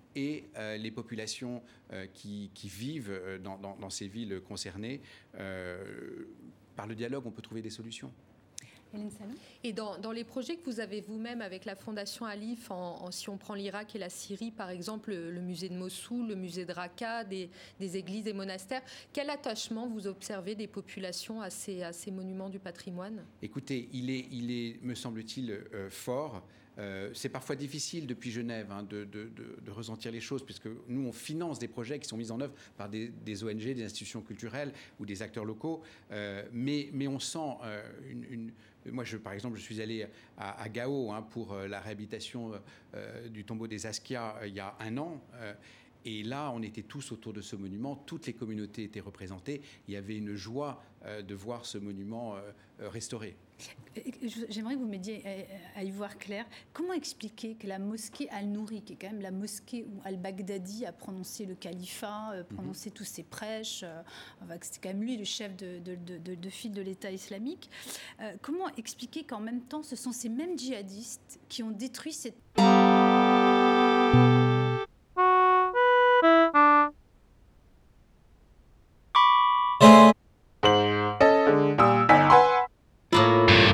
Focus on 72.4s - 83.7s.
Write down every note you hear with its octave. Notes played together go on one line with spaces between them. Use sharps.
G3 B3 G4 A4 F5 A#5
B2
F#4
B4
E4
D4
B5 C#6 D6
C#3 A3 C4 D5 E5 G#5 C6
G#2 C5 F#7
C#4 A4 D#5
D3 G#3
A#2 G3 D#6 E6
G1 D#4 G#5 E6 B6
B4 F#5 G#5 B5 C6
A2 A#3 E4 F4 C#5
G2 C3